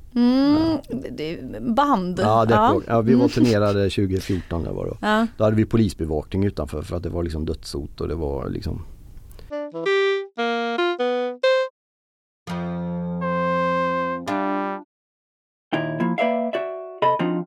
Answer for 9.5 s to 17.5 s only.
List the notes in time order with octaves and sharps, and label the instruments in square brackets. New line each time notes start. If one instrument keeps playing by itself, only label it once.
[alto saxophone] D4
E3
G4
A#3
F4
B3
C5
[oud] F2 F3
[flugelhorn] C5
[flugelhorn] G3 [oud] D4 F4
[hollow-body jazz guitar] D#2 A#2 D#4 E4 G5
F3 A#3 E4
A#3 B4 D5 E5 F5
F#4 D5 E5
C3 A4 D#5 B5
F3 C4 D4 D#4 F4 F#4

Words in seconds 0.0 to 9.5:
Mm, band. Ja, ja. Ja vi var Mm. turnerade 2014 där var det. Ja. Då hade vi polisbevakning utanför för att det var liksom dödshot och det var liksom